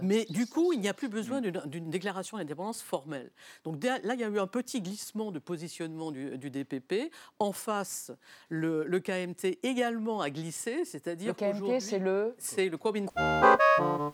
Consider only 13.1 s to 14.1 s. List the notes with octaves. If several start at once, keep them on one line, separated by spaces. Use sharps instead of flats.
D#2 F5
A3 C#4 G4 G#4 B4 C5
C#5 D#5
D3 F3
D3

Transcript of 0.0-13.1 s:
Mais du coup, il n'y a plus besoin d'une déclaration d'indépendance formelle. Donc là, il y a eu un petit glissement de positionnement du, DPP. En face, le, KMT également a glissé, c'est-à-dire Le KMT, c'est le C'est le Kuomintang.